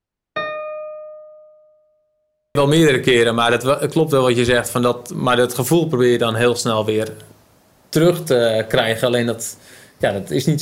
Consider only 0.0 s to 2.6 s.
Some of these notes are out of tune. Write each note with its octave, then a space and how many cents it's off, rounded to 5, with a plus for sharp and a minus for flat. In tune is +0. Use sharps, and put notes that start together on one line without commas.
D#5 -25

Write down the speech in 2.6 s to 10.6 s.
wel meerdere keren. Maar het, klopt wel wat je zegt. Van dat, maar dat gevoel probeer je dan heel snel weer terug te krijgen. Alleen dat, ja, dat is niet